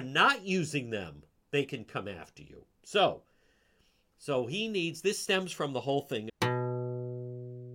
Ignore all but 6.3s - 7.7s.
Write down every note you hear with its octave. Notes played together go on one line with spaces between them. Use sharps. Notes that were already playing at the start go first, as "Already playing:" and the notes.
B2